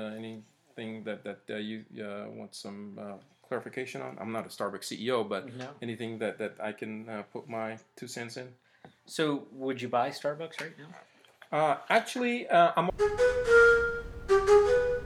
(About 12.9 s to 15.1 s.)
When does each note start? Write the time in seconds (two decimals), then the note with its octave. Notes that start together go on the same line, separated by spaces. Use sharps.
12.99 G#4
13.18 B4
13.46 A#4
14.29 G4
14.47 G#4
14.66 B4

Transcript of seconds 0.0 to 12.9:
anything that that uh, you uh, want some clarification on? I'm not a Starbucks CEO, but no. anything that that I can put my two cents in. So, would you buy Starbucks right now? actually, I'm